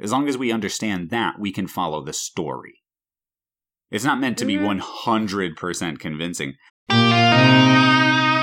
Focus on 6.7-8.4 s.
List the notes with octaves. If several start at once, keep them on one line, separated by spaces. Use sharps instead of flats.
A#2 G4
F4
C3 D#4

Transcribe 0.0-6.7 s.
As long as we understand that, we can follow the story. It's not meant to be Mhm. 100% convincing.